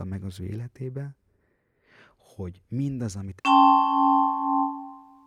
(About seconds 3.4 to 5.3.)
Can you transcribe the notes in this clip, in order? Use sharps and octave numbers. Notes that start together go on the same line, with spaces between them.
C#4 G5 A5 C6